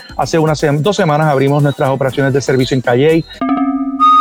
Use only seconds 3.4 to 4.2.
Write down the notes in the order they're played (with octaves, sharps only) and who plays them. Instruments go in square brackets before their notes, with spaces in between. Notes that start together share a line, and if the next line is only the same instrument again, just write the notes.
[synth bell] C4
C#4
C4
[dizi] D#6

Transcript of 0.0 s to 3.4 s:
hace unas dos semanas, abrimos nuestras operaciones de servicio en Calle.